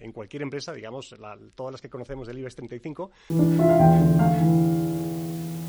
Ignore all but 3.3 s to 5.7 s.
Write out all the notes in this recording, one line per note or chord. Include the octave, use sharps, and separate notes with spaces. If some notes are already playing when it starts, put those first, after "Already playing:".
Already playing: E3
D4
F4 E5
F5
E2 G5
D3
A3 F5
E3